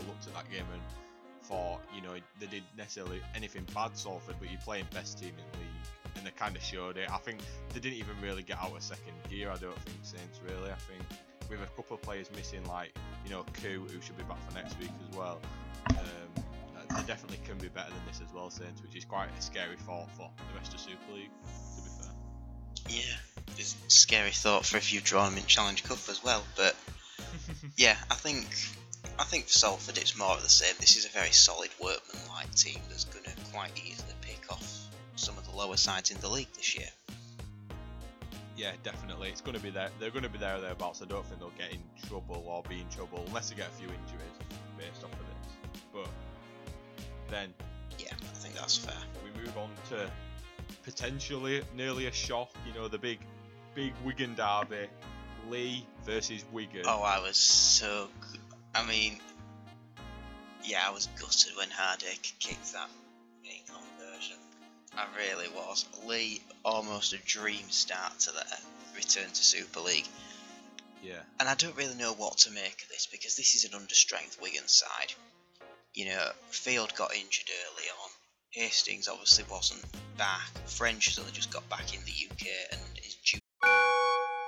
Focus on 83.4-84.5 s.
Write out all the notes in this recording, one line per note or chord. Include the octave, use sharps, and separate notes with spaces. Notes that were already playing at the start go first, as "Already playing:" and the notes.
B4 G#5 C#6 F#6 D7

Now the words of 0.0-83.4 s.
looked at that game and thought, you know, they did necessarily anything bad Salford, but you're playing best team in the league, and they kind of showed it. I think they didn't even really get out of second gear. I don't think Saints really. I think with a couple of players missing, like you know, Coote, who should be back for next week as well. Um, they definitely can be better than this as well, Saints, which is quite a scary thought for the rest of Super League. To be fair. Yeah, it's a scary thought for if you draw them in Challenge Cup as well. But yeah, I think I think for Salford it's more of the same. This is a very solid workman-like team that's going to quite easily pick off some of the lower sides in the league this year. Yeah, definitely. It's going to be there. They're going to be there or thereabouts. I don't think they'll get in trouble or be in trouble unless they get a few injuries based off of this. But then Yeah, I think that's fair. we move on to potentially nearly a shock. You know, the big, big Wigan derby, Leigh versus Wigan. Oh, I was so. I mean, yeah, I was gutted when Hardaker kicked that. I really was. Leigh almost a dream start to their return to Super League, Yeah, and I don't really know what to make of this because this is an understrength Wigan side. You know, Field got injured early on. Hastings obviously wasn't back. French has only just got back in the UK and is due